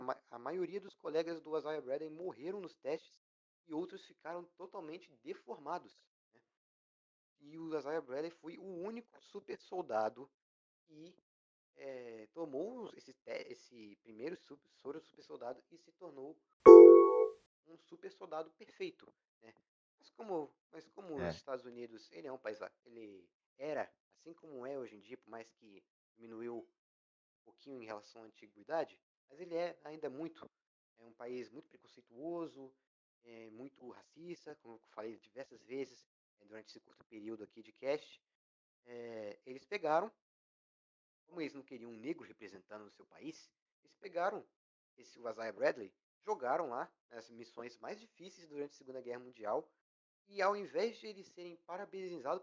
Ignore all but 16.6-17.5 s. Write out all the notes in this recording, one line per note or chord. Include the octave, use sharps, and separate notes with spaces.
F4 G4 A4 B4 C#6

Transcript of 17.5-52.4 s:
um super soldado perfeito. Né? Mas como, mas como É. os Estados Unidos, ele é um país, lá- ele era, assim como é hoje em dia, por mais que diminuiu um pouquinho em relação à antiguidade, mas ele é ainda muito, é um país muito preconceituoso, é muito racista, como eu falei diversas vezes eh, durante esse curto período aqui de cast. Eh, eles pegaram, como eles não queriam um negro representando o seu país, eles pegaram esse o Isaiah Bradley, jogaram lá nas missões mais difíceis durante a Segunda Guerra Mundial, e ao invés de eles serem parabenizados